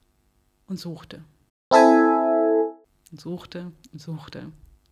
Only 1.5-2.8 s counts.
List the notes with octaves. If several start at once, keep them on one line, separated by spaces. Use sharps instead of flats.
C4 E4 A4 E5 G#5